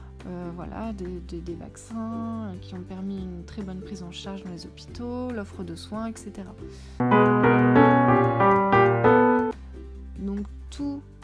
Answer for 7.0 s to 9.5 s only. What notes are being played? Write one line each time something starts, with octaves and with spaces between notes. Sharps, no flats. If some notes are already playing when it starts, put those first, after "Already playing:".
Already playing: B2
G#3 B4
B2 A#4
C#4 A4
A#2 G4
G3 G4
A#2 G4
B3 A4